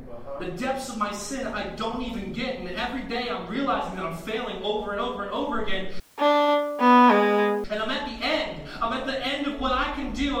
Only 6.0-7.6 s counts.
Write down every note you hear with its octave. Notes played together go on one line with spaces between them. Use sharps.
D4
B3
G#3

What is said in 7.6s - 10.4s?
And I'm at the end. I'm at the end of what I can do.